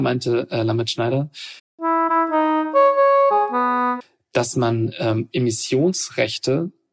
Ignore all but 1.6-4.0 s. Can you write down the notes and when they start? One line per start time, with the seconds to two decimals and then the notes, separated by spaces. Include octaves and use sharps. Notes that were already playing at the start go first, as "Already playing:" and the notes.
1.81 E4
2.10 E4
2.31 D#4
2.75 C#5
2.96 C#5
3.31 G#4
3.52 B3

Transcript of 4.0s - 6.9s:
dass man ähm, Emissionsrechte